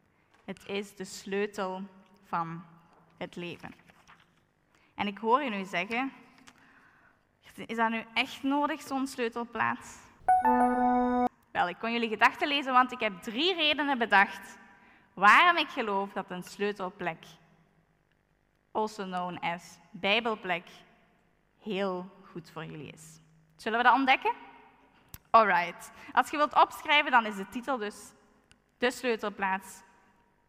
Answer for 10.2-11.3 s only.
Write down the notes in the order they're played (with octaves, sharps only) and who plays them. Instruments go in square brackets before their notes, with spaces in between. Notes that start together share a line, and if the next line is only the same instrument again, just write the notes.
[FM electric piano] F#5
[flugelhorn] B3 [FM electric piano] A5
[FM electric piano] F#5
[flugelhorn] B3